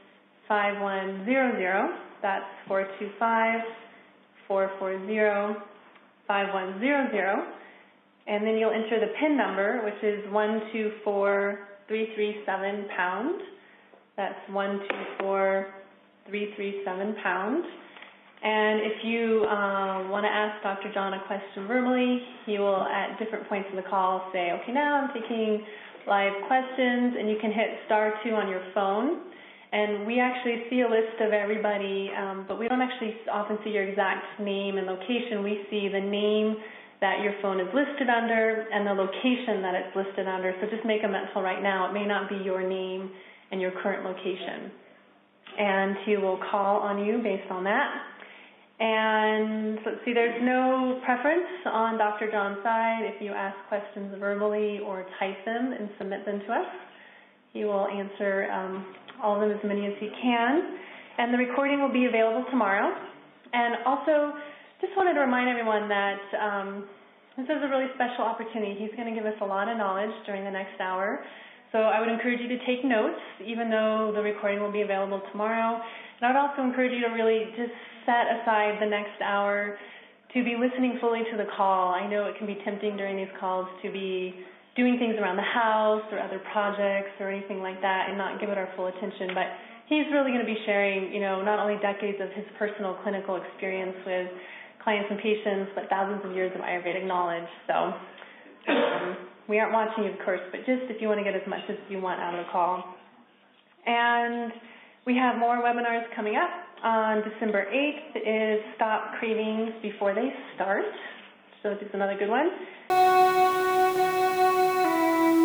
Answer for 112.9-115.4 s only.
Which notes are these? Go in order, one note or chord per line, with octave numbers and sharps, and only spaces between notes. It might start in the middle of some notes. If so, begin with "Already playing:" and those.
Already playing: F#4
F#4
E4